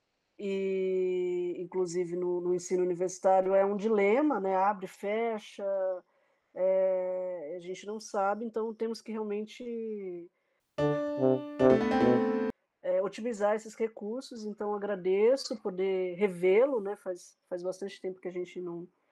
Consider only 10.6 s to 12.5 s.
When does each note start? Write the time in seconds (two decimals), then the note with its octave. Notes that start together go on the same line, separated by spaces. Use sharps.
10.78 D3 D4
11.20 C3
11.59 C3 D4
11.70 A3
11.81 B3
11.91 C4
12.01 B2 A3